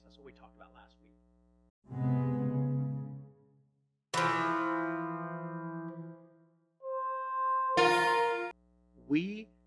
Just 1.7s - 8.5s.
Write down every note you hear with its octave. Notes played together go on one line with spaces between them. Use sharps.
C3 G#3 B3
C#3
E3 F3
C5
F4 A#4